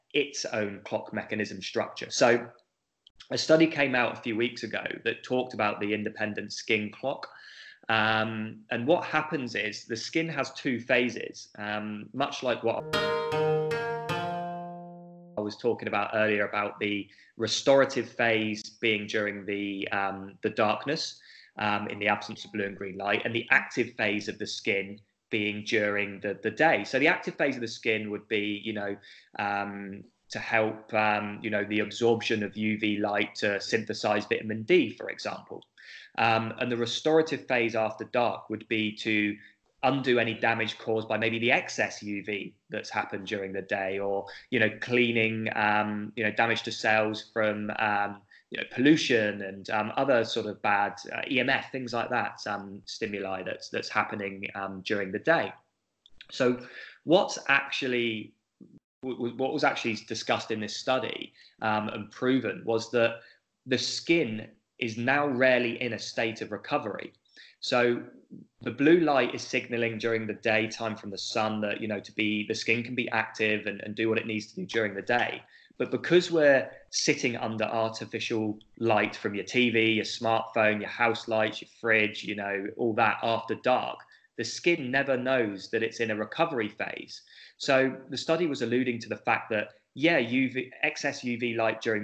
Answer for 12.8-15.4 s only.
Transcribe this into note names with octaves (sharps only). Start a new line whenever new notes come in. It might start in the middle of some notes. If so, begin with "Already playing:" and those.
Already playing: D#3
G#3 A#4
D#3
A#3
F3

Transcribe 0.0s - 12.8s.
its own clock mechanism structure. So, a study came out a few weeks ago that talked about the independent skin clock. Um, and what happens is the skin has two phases, um, much like what I